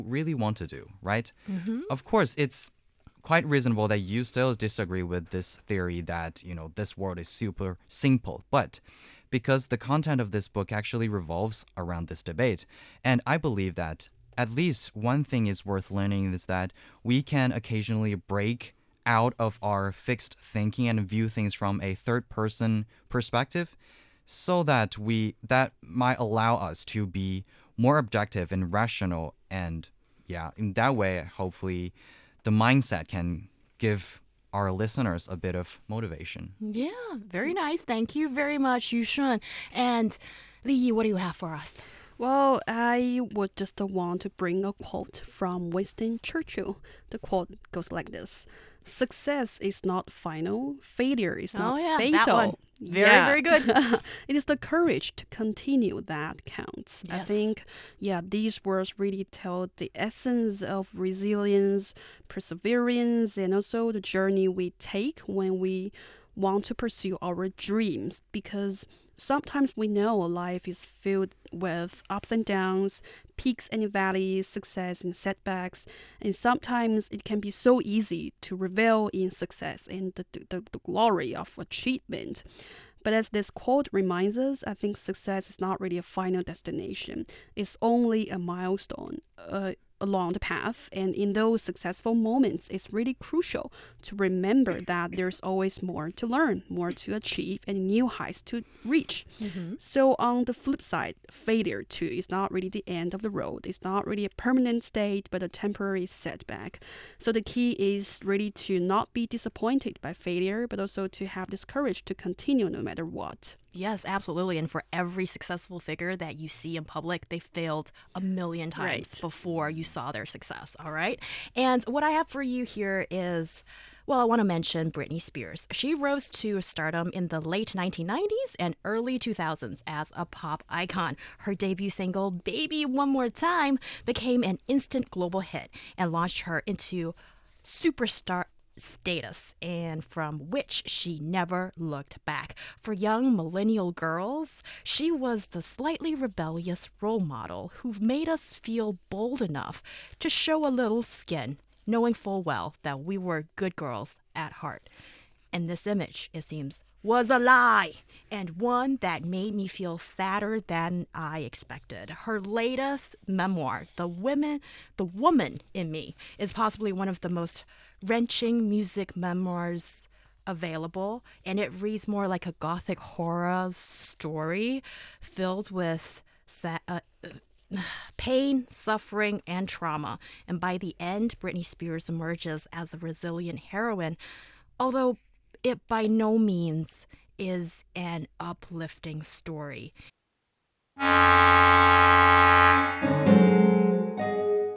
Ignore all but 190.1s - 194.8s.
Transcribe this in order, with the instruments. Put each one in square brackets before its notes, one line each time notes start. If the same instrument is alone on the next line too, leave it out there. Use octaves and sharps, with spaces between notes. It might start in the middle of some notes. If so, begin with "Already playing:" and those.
[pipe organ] F2 C#4
[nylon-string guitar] D3 C4 C#4 D#4
F#3 G#3 A4 C5
G#4 D#5 F#5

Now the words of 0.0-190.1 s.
really want to do, right? Mm-hmm. Of course, it's quite reasonable that you still disagree with this theory that, you know, this world is super simple. But because the content of this book actually revolves around this debate, and I believe that at least one thing is worth learning is that we can occasionally break out of our fixed thinking and view things from a third person perspective so that we that might allow us to be more objective and rational and yeah in that way hopefully the mindset can give our listeners a bit of motivation Yeah, very nice. Thank you very much, Yushun. And Li Yi, what do you have for us? Well, I would just want to bring a quote from Winston Churchill. The quote goes like this Success is not final, failure is not oh yeah, fatal. Very, Yeah. very good. it is the courage to continue that counts. I think, yeah, these words really tell the essence of resilience, perseverance, and also the journey we take when we want to pursue our dreams. Because sometimes we know life is filled with ups and downs, peaks and valleys, success and setbacks, and sometimes it can be so easy to revel in success and the, the, the glory of achievement. But as this quote reminds us, I think success is not really a final destination. It's only a milestone uh, along the path. And in those successful moments, it's really crucial to remember that there's always more to learn, more to achieve, and new heights to reach. Mm-hmm. So, on the flip side, failure too is not really the end of the road. It's not really a permanent state, but a temporary setback. So, the key is really to not be disappointed by failure, but also to have this courage to continue no matter what. Yes, absolutely. And for every successful figure that you see in public, they failed a million times Right. before you saw their success. All right. And what I have for you here is. Well, I want to mention Britney Spears. She rose to stardom in the late 1990s and early 2000s as a pop icon. Her debut single, Baby One More Time, became an instant global hit and launched her into superstar status and from which she never looked back. For young millennial girls, she was the slightly rebellious role model who made us feel bold enough to show a little skin, knowing full well that we were good girls at heart. And this image, it seems, was a lie and one that made me feel sadder than I expected. Her latest memoir, The Women, The Woman in Me, is possibly one of the most wrenching music memoirs available and it reads more like a gothic horror story filled with sa- uh, pain, suffering, and trauma. And by the end, Britney Spears emerges as a resilient heroine, although it by no means is an uplifting story,